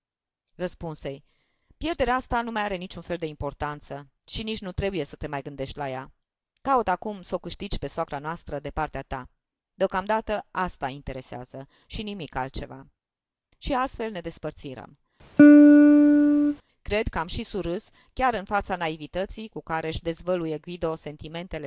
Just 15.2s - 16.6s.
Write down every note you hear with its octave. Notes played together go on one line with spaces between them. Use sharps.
D4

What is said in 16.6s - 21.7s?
Cred că am și surâs, chiar în fața naivității cu care își dezvăluie Guido sentimentele